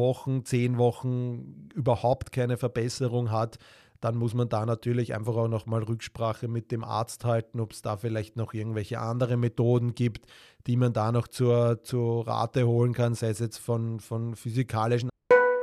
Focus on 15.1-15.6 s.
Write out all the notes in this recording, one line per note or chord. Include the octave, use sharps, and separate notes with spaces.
B4